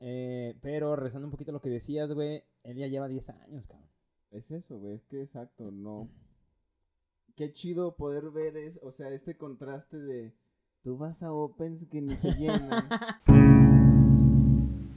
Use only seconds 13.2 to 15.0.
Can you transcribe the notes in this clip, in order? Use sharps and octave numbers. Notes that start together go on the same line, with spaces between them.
C2 A2 C#3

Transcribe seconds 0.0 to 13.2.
eh, pero rezando un poquito lo que decías, güey, él ya lleva 10 años, cabrón. Es eso, güey, es que exacto, no. Qué chido poder ver es, o sea, este contraste de tú vas a opens que ni se llenan.